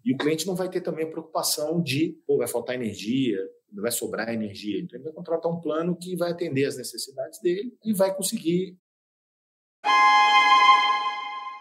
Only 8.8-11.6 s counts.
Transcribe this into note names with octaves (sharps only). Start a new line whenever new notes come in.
G#5 C6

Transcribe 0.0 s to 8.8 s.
E o cliente não vai ter também a preocupação de, pô, vai faltar energia, vai sobrar energia. Então, ele vai contratar um plano que vai atender as necessidades dele e vai conseguir